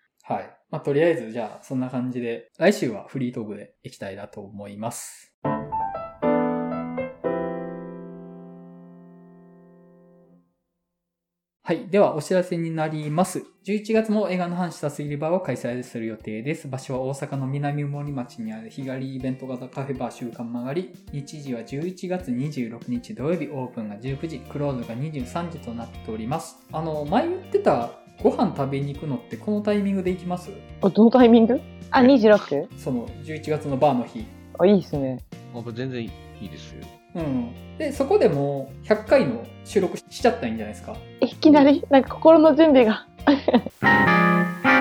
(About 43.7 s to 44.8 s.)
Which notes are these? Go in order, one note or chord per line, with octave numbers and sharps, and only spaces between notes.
C#2 G2 C4 C#4 A#5
F3 G#3 G#4 D5
C4 C#4 D#4 F4 G4 D5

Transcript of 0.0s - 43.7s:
はい。まあ、とりあえず、じゃあ、そんな感じで、来週はフリートークでいきたいなと思います。はい。では、お知らせになります。11月も映画の話した推理バーを開催する予定です。場所は大阪の南森町にある日帰りイベント型カフェバー週刊曲がり。日時は11月26日土曜日、オープンが19時、クローズが23時となっております。あの、前言ってたご飯食べに行くのってこのタイミングで行きます？あ、どのタイミング？あ、26? その11月のバーの日。あ、いいっすね。まあ全然いいですよ。うん。で、そこでもう100回の収録しちゃったらいいんじゃないですか？えいきなり、なんか心の準備が。